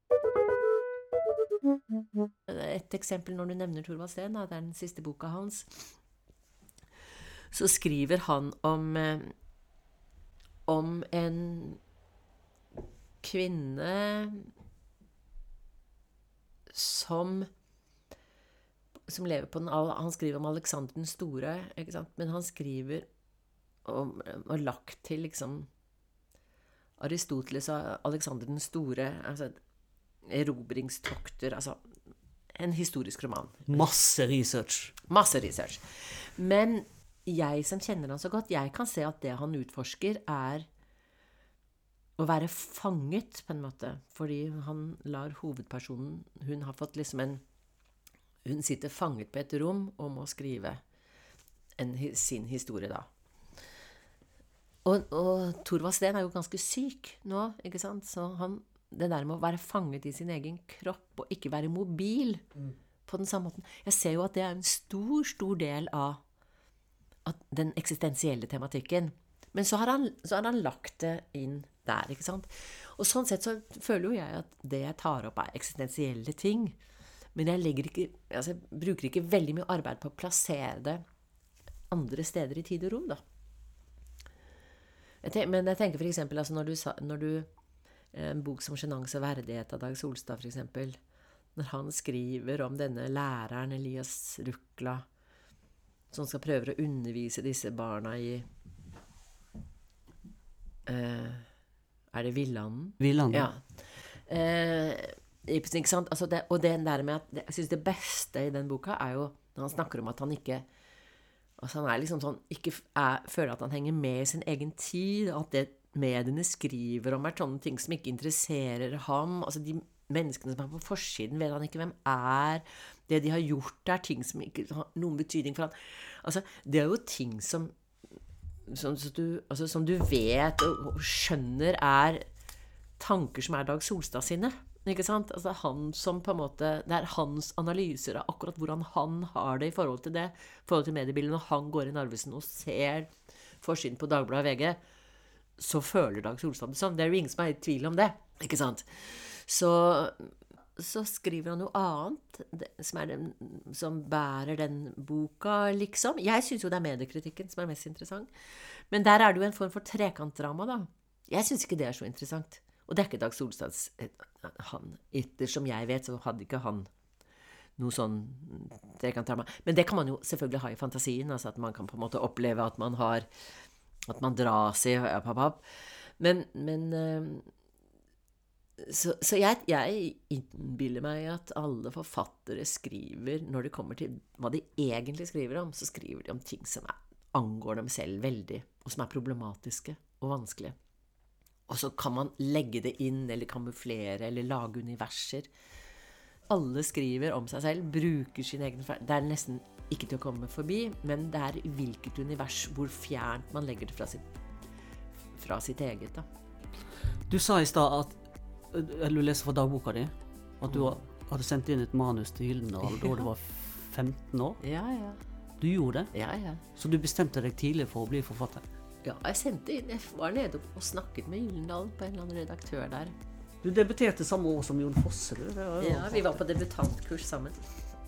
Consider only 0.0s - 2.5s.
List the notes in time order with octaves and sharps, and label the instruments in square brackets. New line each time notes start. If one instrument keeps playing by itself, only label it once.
[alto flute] B4 [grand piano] D5
[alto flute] A4 [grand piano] B4
[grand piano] G#4 [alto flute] B4
[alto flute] G#4 [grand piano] B4
[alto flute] A4
[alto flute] B4 [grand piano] E5
[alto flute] A4
[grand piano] D5
[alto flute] A4
G#4
C#4
A3
G#3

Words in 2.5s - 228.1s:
et eksempel når du nevner Thorvald Steen, det er den siste boka hans. Så skriver han om eh, om en kvinne som som lever på den Han skriver om Alexander den store, men han skriver om, og lagt til liksom Aristoteles og Alexander den store, altså erobringstokter Altså en historisk roman. Masse research. Masse research. Men jeg som kjenner han så godt, jeg kan se at det han utforsker, er å være fanget, på en måte. Fordi han lar hovedpersonen Hun har fått liksom en Hun sitter fanget på et rom og må skrive en, sin historie, da. Og, og Thorvald Steen er jo ganske syk nå, ikke sant? Så han, det der med å være fanget i sin egen kropp og ikke være mobil mm. på den samme måten Jeg ser jo at det er en stor, stor del av den eksistensielle tematikken. Men så har, han, så har han lagt det inn der, ikke sant. Og sånn sett så føler jo jeg at det jeg tar opp, er eksistensielle ting. Men jeg, ikke, altså jeg bruker ikke veldig mye arbeid på å plassere det andre steder i tid og rom, da. men jeg tenker f.eks. Altså når når du En bok som 'Sjenanse og verdighet' av Dag Solstad, f.eks. Når han skriver om denne læreren Elias Rukla som skal prøve å undervise disse barna i uh, Er det Villanden? Villanden. Ja. Uh, ikke sant? Altså det, og det der med at Jeg syns det beste i den boka er jo når han snakker om at han ikke Altså han er liksom sånn Ikke er, føler at han henger med i sin egen tid. At det mediene skriver om, er sånne ting som ikke interesserer ham. Altså de menneskene som er på forsiden, vet han ikke hvem er. Det de har gjort, er ting som ikke har noen betydning for han. Altså, det er jo ting som som, du, altså, som du vet og, skjønner er tanker som er Dag Solstad sine. Ikke sant? Altså han som på en måte, Det er hans analyser av akkurat hvordan han har det i forhold til det, i forhold til mediebildet. Når han går i Narvesen og ser forsiden på Dagbladet og VG, så føler Dag Solstad det sånn. Det er jo ingen som er i tvil om det. Ikke sant? Så, så skriver han noe annet som, den, som, bærer den boka, liksom. Jeg syns jo det er mediekritikken som er mest interessant. Men der er det jo en form for trekantdrama, da. Jeg syns ikke det er så interessant. Og det er ikke Dag Solstads eh, han. Ettersom jeg vet, så hadde ikke han noe sånn trekantdrama. Men det kan man jo selvfølgelig ha i fantasien. altså At man kan på en måte oppleve at man har At man dras i Men, men eh, så, så jeg, jeg, innbiller meg at alle forfattere skriver, når det kommer til hva de egentlig skriver om, så skriver de om ting som er, angår dem selv veldig, og som er problematiske og vanskelige. Og så kan man legge det inn, eller kamuflere, eller lage universer. Alle skriver om seg selv, bruker sin egen Det er nesten ikke til å komme forbi, men det er hvilket univers, hvor fjernt man legger det fra sitt, fra sitt eget. da. Du sa i stad at du leser fra dagboka di at du hadde sendt inn et manus til Gyldendal da du var 15 år. Ja, ja. Du gjorde det? Ja, ja. Så du bestemte deg tidlig for å bli forfatter? Ja, jeg sendte inn Jeg var nede og snakket med Gyldendal på en eller annen redaktør der. Du debuterte samme år som Jon Fosse, du? Ja, vi var på debutantkurs sammen.